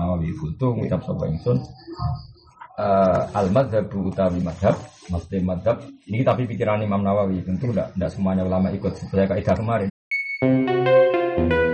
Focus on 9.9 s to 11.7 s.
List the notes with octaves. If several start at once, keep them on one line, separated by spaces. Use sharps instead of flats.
C#7
C3
F#4
C5
F4
E2
B4